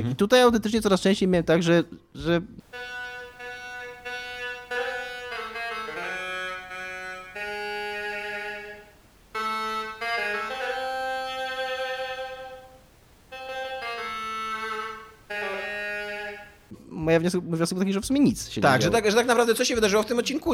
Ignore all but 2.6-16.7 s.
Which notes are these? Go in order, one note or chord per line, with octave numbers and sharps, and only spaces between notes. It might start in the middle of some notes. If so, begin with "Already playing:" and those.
B3
B3
B3
B3
C4
B3
A#3
A3
A#3
A3
D#3
F3
F#3
F#3
G#3
A3
A#3
G#3
A3
C4
B3
C4
C4
C4
C4
A#3
A3
G#3
G3
G#3